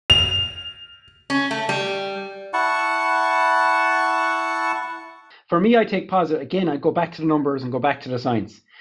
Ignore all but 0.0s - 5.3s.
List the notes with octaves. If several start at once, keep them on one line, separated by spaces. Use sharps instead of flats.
F7
C#4
A3
G3
E4 F#5 A5 C#6